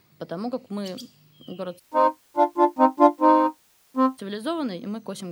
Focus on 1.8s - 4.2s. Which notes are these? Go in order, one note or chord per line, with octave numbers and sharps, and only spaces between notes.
C4 D#4
D4 F4
D4 F4
C4 D#4
D4 F4
C4 D#4
C4